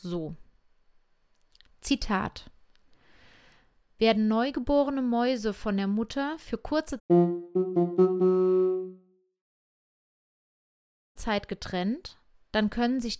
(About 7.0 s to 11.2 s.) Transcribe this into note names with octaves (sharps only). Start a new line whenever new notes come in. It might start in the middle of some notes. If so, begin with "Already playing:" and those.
F3
F#3
F3
F#3
F#3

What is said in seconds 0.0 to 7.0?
so. Zitat Werden neugeborene Mäuse von der Mutter für kurze